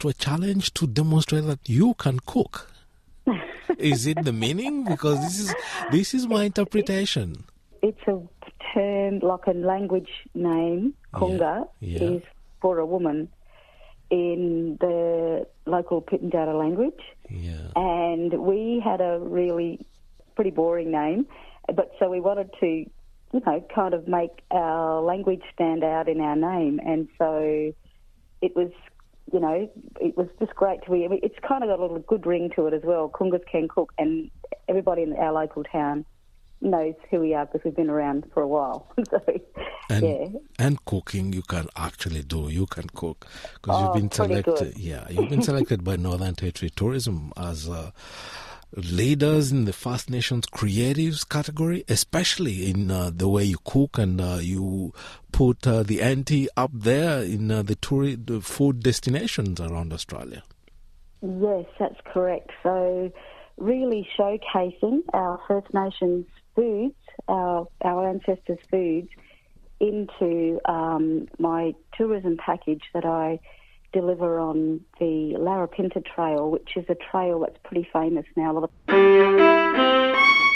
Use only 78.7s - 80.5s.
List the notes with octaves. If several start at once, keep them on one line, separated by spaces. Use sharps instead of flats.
G3
E4
C4
C#6